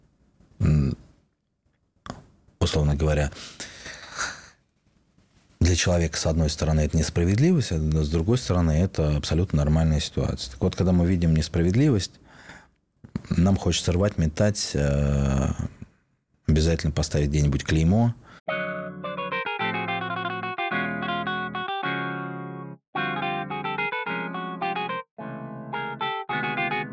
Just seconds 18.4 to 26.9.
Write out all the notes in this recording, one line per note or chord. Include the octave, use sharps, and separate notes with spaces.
F2 D3 F#3 C#5 D#5
C5 D5
B4 C#5
A#4 C5
G#4 A#4
A2 F3 A3 C4 G4 A4
F#4 G#4
F4 G4
F#4
F4
F#4
F4
F#4
F#4
F4 G4
E2 B2 G#3 C#4 F4 F#4
F#4
F4
F#4
F#4
G4
C#3 F3 G#3 C#4 F#4
F2 D3 G3 C4 F4 F#4
G#4
F4 G4
F#4 G#4
G4 A4
G#4 A#4
A4 B4
C2 C3 F3 G#3 C#4 G#4 A#4
F#4
F4 G4
F#4 G#4
A#4 C5
C#2 C3 E3 A3 C#4
G#4 A#4
G4 A4
D2 C3 D#3 G#3 B3 F#4 G#4
F#4 G#4
F4 G4
F#4 G#4